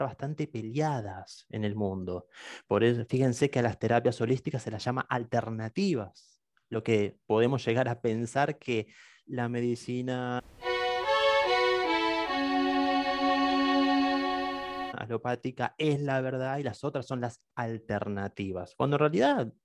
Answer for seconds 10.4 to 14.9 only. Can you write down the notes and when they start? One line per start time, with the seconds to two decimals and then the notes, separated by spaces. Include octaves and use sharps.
10.63 F#4 B4
11.04 A4 C#5
11.46 F#4 B4
11.87 E4 A4
12.29 C#4 F#4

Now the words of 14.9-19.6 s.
alopática es la verdad y las otras son las alternativas, cuando en realidad